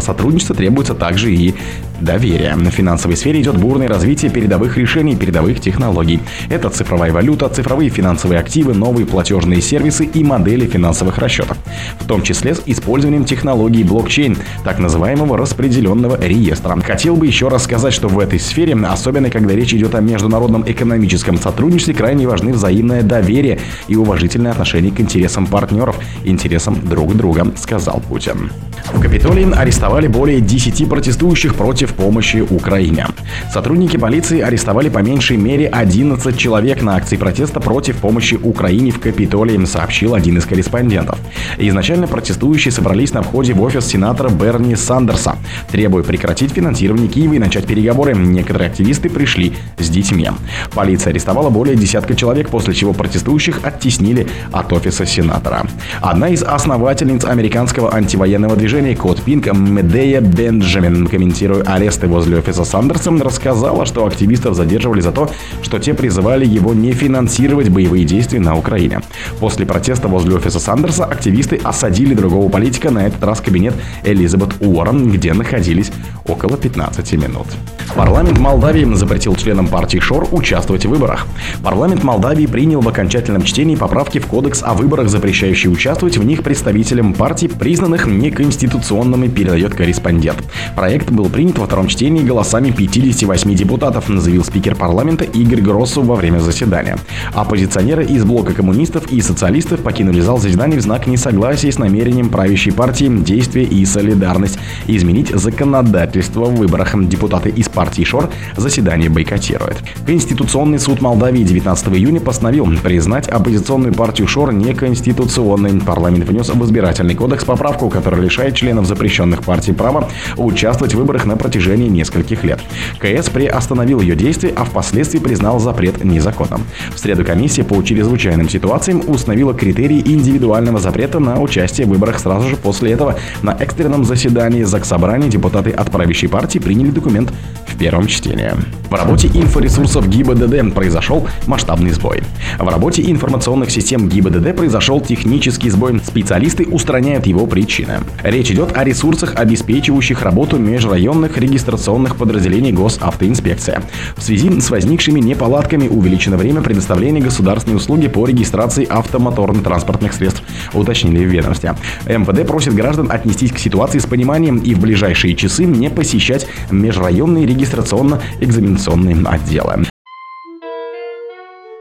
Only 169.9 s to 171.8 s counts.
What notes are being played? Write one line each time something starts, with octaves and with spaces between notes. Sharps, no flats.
C6
E4
E4 A#4
F4
F#4
A4